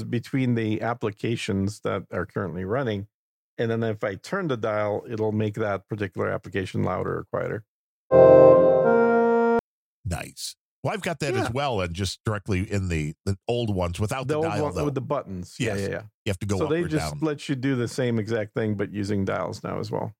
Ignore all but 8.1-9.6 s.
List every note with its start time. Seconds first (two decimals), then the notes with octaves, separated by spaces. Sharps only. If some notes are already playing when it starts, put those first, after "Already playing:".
Already playing: F2 C3 D#3 C4 C5
8.84 A#3 A#4